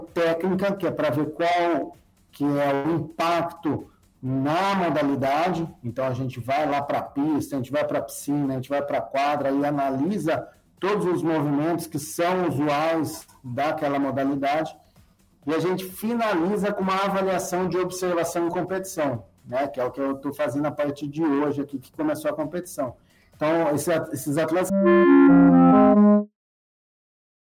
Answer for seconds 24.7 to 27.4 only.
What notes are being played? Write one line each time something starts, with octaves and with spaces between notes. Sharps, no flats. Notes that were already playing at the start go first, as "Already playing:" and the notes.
Already playing: G3
F4
C#4
F3
C4
G#3
G#3